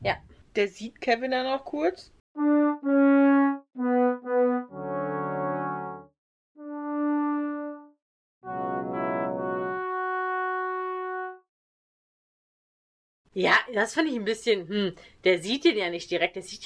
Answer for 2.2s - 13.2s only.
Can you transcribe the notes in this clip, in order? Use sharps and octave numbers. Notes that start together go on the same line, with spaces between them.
D4
C#4
B3
B3
D2 D3 F#3 C#4
D4
C#2 B2 F#3 F#4
E4
F#4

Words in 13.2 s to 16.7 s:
Ja, das finde ich ein bisschen, hm, der sieht den ja nicht direkt, der sieht